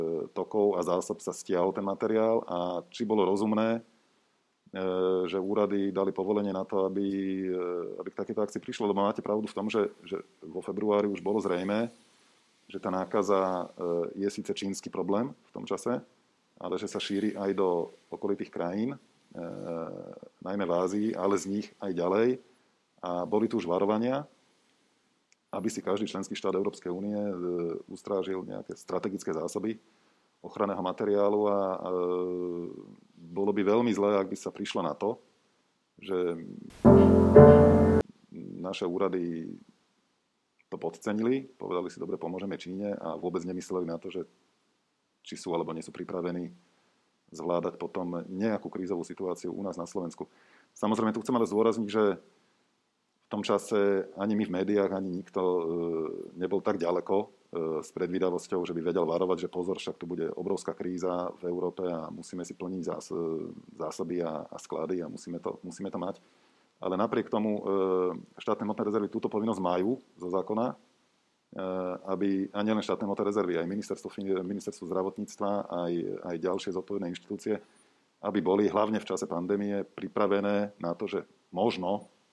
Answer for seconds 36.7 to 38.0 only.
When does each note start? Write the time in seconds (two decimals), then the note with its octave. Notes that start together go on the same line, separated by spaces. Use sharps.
36.85 F1 F2 C3 G3
37.35 F1 D#2 D3 A3 D4